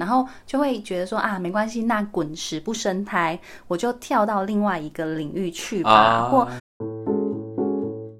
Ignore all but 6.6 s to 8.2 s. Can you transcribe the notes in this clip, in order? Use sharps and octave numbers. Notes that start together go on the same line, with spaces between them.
A2
G#3 C#4 F#4 A4
A2
G#3 C#4 F#4 A4
A2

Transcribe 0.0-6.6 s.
然后就会觉得说啊，没关系，那滚石不生苔，我就跳到另外一个领域去吧，或。